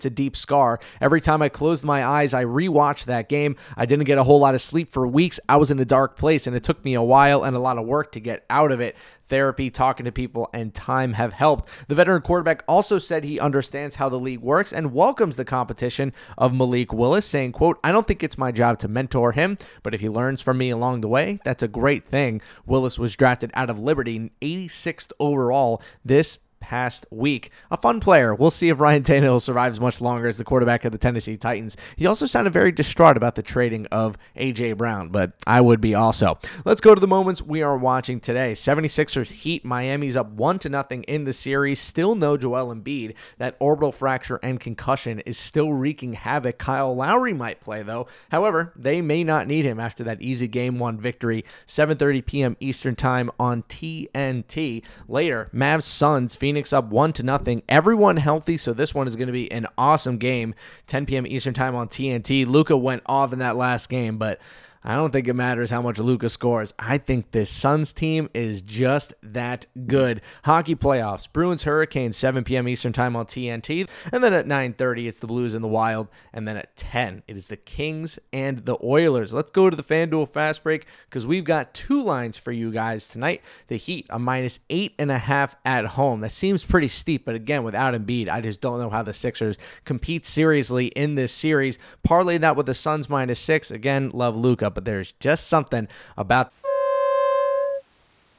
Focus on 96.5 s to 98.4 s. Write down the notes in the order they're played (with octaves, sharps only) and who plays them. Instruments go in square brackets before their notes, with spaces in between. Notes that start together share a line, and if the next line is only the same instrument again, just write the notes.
[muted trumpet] C5 [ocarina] C#5